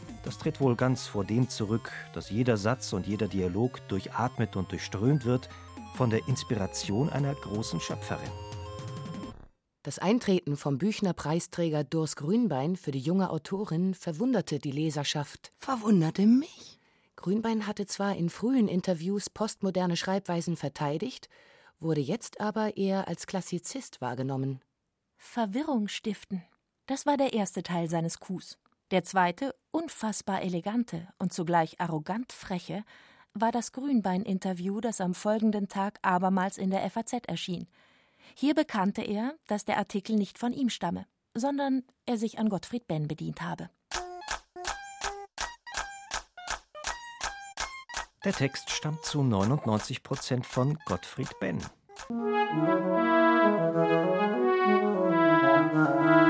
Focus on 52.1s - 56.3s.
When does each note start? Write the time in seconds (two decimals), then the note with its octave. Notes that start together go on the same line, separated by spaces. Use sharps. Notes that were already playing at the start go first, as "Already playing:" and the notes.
Already playing: A#3
52.21 G#4
52.51 D#3 E4
52.67 F#3
52.82 F#3 E4
52.97 A#3
53.42 G#3
53.58 E3
53.73 E3 G#4
53.88 E3
54.03 F#3 G#4
54.19 G#3
54.34 B3 F#4
54.64 G#3
54.79 G#3
54.94 F#3 E4
55.10 E3
55.25 D#3
55.40 C#3
55.55 D#3
55.71 D#3
55.85 C#3 E4
56.01 D#3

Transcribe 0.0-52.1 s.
das tritt wohl ganz vor dem zurück, dass jeder Satz und jeder Dialog durchatmet und durchströmt wird von der Inspiration einer großen Schöpferin. Das Eintreten vom Büchner-Preisträger Durs Grünbein für die junge Autorin verwunderte die Leserschaft. Verwunderte mich? Grünbein hatte zwar in frühen Interviews postmoderne Schreibweisen verteidigt, wurde jetzt aber eher als Klassizist wahrgenommen. Verwirrung stiften. Das war der erste Teil seines Coups. Der zweite, unfassbar elegante und zugleich arrogant freche, war das Grünbein-Interview, das am folgenden Tag abermals in der FAZ erschien. Hier bekannte er, dass der Artikel nicht von ihm stamme, sondern er sich an Gottfried Benn bedient habe. Der Text stammt zu 99 Prozent von Gottfried Benn.